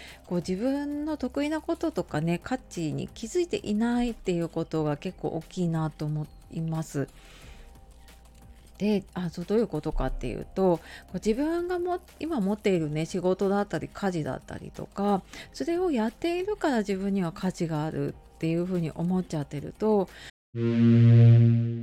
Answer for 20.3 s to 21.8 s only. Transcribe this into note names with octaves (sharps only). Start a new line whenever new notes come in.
A#2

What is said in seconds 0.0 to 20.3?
こう自分の得意なこととかね価値に気づいていないっていうことが結構大きいなと思います。であそうどういうことかっていうとこう自分がも今持っているね仕事だったり家事だったりとかそれをやっているから自分には価値があるっていうふうに思っちゃってると